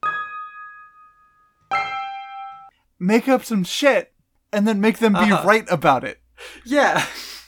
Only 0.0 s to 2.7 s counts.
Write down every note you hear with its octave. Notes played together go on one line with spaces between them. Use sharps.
D#6 G#6
G5 E6 C7